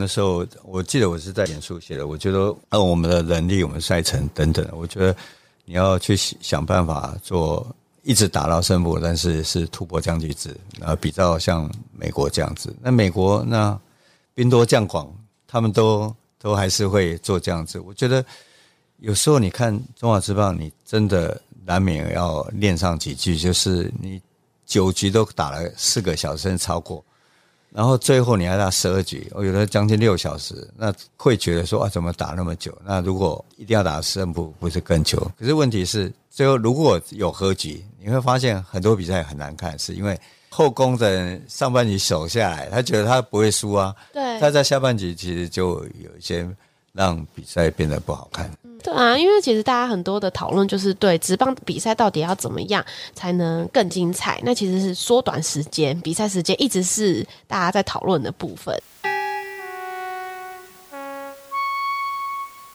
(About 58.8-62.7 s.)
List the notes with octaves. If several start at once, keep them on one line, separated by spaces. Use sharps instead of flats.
G4 G#5
F#4
C#4
C#6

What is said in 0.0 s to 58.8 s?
那时候，我记得我是在脸书写的。我觉得，呃，我们的能力，我们赛程等等，我觉得你要去想办法做，一直打到胜负，但是是突破僵局制，然后比较像美国这样子。那美国那兵多将广，他们都都还是会做这样子。我觉得有时候你看中华之棒，你真的难免要练上几句，就是你。九局都打了四个小时超过，然后最后你还打十二局，我有的将近六小时，那会觉得说啊，怎么打那么久？那如果一定要打胜负，不是更久？可是问题是，最后如果有和局，你会发现很多比赛很难看，是因为后宫的人上半局守下来，他觉得他不会输啊，对，他在下半局其实就有一些让比赛变得不好看。对啊，因为其实大家很多的讨论就是对职棒比赛到底要怎么样才能更精彩？那其实是缩短时间，比赛时间一直是大家在讨论的部分。